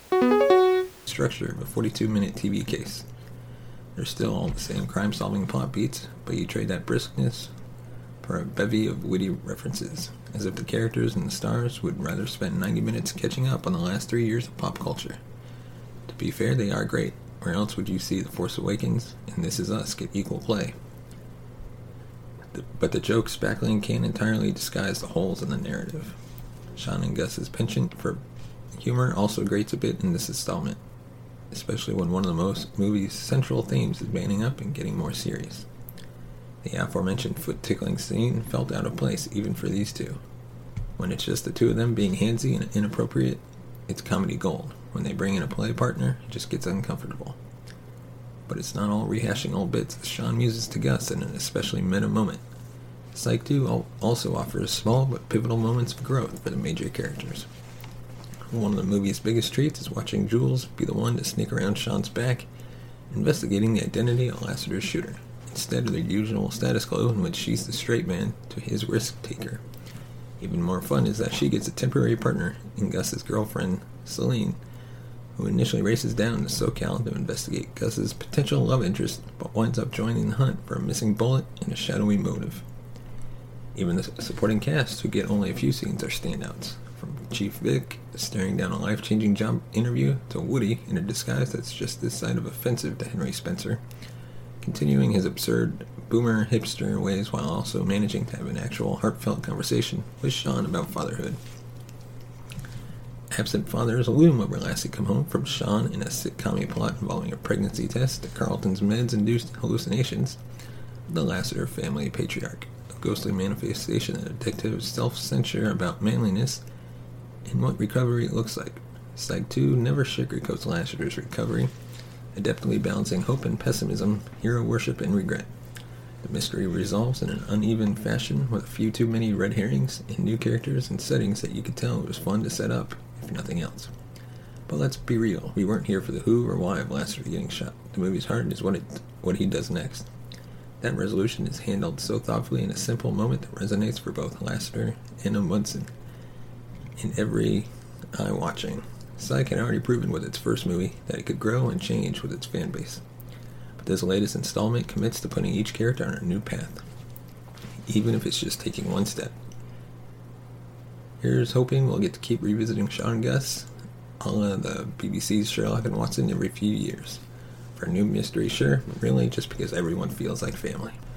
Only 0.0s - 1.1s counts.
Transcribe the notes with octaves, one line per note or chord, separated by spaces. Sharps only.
F#4
B3
G#4
C#5
F#4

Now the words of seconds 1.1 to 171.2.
structure of a 42 minute TV case. They're still all the same crime solving plot beats, but you trade that briskness for a bevy of witty references, as if the characters and the stars would rather spend 90 minutes catching up on the last three years of pop culture. To be fair, they are great. Where else would you see The Force Awakens and This Is Us get equal play? But the jokes spackling can't entirely disguise the holes in the narrative. Sean and Gus's penchant for humor also grates a bit in this installment, especially when one of the most movie's central themes is banding up and getting more serious. The aforementioned foot tickling scene felt out of place even for these two. When it's just the two of them being handsy and inappropriate, it's comedy gold. When they bring in a play partner, it just gets uncomfortable. But it's not all rehashing old bits as Sean muses to Gus in an especially meta moment. Psych 2 also offers small but pivotal moments of growth for the major characters. One of the movie's biggest treats is watching Jules be the one to sneak around Sean's back, investigating the identity of Lassiter's shooter instead of the usual status quo in which she's the straight man to his risk taker. Even more fun is that she gets a temporary partner in Gus's girlfriend, Selene, who initially races down to SoCal to investigate Gus's potential love interest, but winds up joining the hunt for a missing bullet and a shadowy motive. Even the supporting cast, who get only a few scenes, are standouts. Chief Vick, staring down a life changing job interview, to Woody in a disguise that's just this side of offensive to Henry Spencer, continuing his absurd boomer hipster ways while also managing to have an actual heartfelt conversation with Sean about fatherhood. Absent fathers loom over Lassie Come Home from Sean in a sitcom plot involving a pregnancy test to Carlton's meds-induced hallucinations. The Lassiter family patriarch, a ghostly manifestation of the detective's self-censure about manliness and what recovery looks like. Psych 2 never sugarcoats Lassiter's recovery, adeptly balancing hope and pessimism, hero worship and regret. The mystery resolves in an uneven fashion with a few too many red herrings and new characters and settings that you could tell it was fun to set up, if nothing else. But let's be real, we weren't here for the who or why of Lassiter getting shot. The movie's heart is what it what he does next. That resolution is handled so thoughtfully in a simple moment that resonates for both Lassiter and Omundson. In every eye watching, Psych had already proven with its first movie that it could grow and change with its fan base. But this latest installment commits to putting each character on a new path, even if it's just taking one step. Here's hoping we'll get to keep revisiting Sean Gus, of the BBC's Sherlock and Watson every few years. For a new mystery, sure, but really just because everyone feels like family.